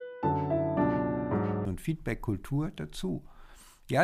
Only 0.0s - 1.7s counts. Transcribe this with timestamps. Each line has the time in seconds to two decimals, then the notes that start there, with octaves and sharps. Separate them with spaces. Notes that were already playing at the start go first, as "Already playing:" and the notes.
Already playing: B4
0.23 F#2 D3 F#3 A4 A5
0.50 E4 E5
0.77 C#2 B2 F#3 D4 D5
1.31 G#2 F#3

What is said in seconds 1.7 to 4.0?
und Feedback-Kultur dazu. Ja,